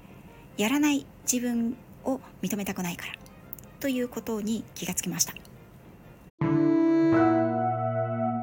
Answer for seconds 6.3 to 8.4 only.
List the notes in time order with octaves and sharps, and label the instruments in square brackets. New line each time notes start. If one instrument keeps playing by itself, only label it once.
[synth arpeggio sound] D3 [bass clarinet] E4
[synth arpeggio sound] A#2 E5 F#5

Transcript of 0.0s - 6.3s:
やらない自分を認めたくないからということに気がつきました。